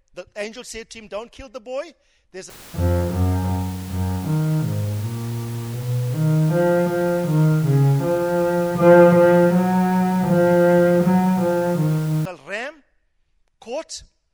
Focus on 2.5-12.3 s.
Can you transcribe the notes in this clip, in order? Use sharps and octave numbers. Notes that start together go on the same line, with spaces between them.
F2
F#2
F#2
D#3
G#2
A#2
B2
D#3
F3
F3
D#3
C#3
F3
F3
F3
F#3
F3
F#3
F3
D#3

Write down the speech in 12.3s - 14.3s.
a ram caught.